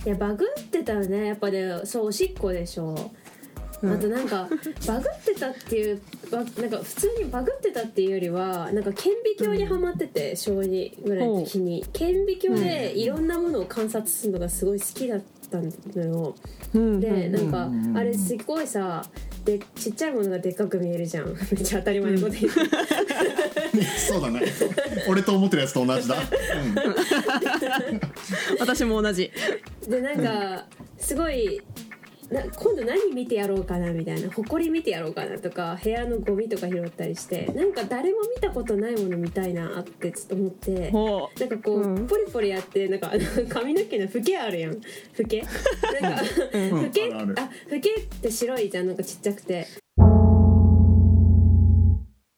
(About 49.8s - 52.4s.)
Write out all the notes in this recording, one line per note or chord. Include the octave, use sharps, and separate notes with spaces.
B1 F2 G#3 A3